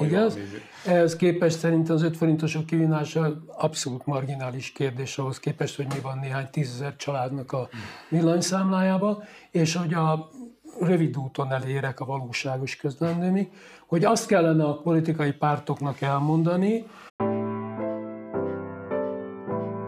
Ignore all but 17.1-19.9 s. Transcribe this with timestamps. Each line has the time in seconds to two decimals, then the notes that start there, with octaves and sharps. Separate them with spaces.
17.20 A2 A3 D4 G4 D5
17.77 A3 E4 C5 E5
18.34 G2 E3 G3 C4
18.91 G3 C4 A4 D5
19.47 A2 E3 G3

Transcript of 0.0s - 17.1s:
igaz? Ehhez képest szerintem az 5 forintosok kivonása abszolút marginális kérdés ahhoz képest, hogy mi van néhány tízezer családnak a villanyszámlájába, és hogy a rövid úton elérek a valóságos közleményig, hogy azt kellene a politikai pártoknak elmondani,